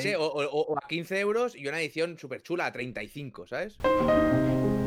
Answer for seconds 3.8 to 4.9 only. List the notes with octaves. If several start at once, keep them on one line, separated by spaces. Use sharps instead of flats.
D#4 C5
D#2
D#5
D#4
C3
C3
G#3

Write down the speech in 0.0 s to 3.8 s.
sé, o, o- o a 15 euros y una edición súper chula a 35, ¿sabes?